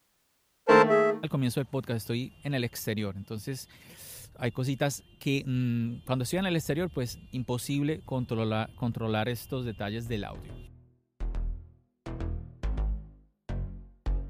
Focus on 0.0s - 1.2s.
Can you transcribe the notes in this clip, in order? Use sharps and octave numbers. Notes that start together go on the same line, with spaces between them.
D#3 A3 A#3 A4 A#4 C5 A5
G#4 E5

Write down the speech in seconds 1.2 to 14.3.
al comienzo del podcast, estoy en el exterior. Entonces, hay cositas que mm, cuando estoy en el exterior, pues imposible controlar, controlar estos detalles del audio.